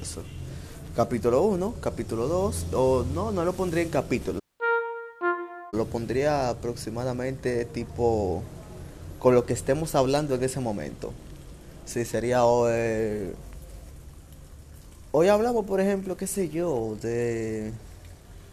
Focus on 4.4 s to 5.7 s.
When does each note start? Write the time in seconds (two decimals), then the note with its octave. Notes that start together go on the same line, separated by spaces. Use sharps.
4.62 A#4
5.22 F4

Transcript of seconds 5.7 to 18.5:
lo pondría aproximadamente tipo con lo que estemos hablando en ese momento. Sí, sería hoy Hoy hablamos, por ejemplo, qué sé yo, de